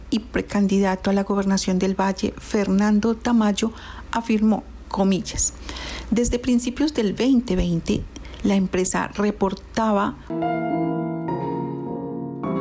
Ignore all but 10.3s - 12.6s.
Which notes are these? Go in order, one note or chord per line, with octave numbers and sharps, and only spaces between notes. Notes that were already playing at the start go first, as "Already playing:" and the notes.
Already playing: E3 A#3 E4 E5
F5
E3 A#3 E4
C#3 F3 A#3 A#5
C#3 F3 A#3
E3 G3 C4 E4 C#6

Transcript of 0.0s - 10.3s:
y precandidato a la gobernación del Valle, Fernando Tamayo, afirmó, comillas, desde principios del 2020, la empresa reportaba